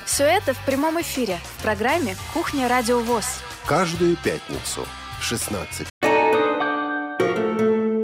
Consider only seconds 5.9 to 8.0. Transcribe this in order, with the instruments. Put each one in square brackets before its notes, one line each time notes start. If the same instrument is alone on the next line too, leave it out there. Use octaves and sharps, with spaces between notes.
[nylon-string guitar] D#4 A4 D5 [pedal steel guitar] F#4 D#5 G#5
[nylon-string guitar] D4 [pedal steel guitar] B4 C5 D#6
[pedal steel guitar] F#5 D6 G6
[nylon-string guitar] F3 [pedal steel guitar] F#4 A#4
[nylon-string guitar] A3 [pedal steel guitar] A4
[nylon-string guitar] A3